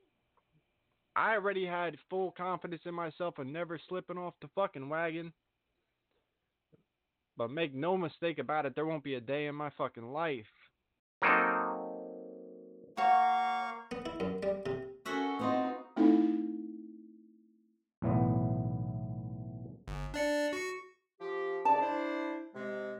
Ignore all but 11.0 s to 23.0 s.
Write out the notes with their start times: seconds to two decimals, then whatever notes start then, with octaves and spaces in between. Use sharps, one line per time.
11.22 F#3 A#3 C4 D#4 A4
12.97 A#3 F#4 C#5 F5 C#6
13.91 B3
14.06 E4
14.20 F#2
14.43 G3
14.66 C3
15.05 C#4 F#4 A4 E5 F#5
15.39 B3 C4 D#4 F4 D#5
15.96 A3 C4 D#4 E4 A4
18.02 B1 A2 E3 B3
19.88 G1
20.14 D4 D5 C#7
20.53 F#4 C#7
21.20 F3 G4
21.65 G#2 C#3 D5 A5
21.80 D4 E4 C5
22.54 C3 G#3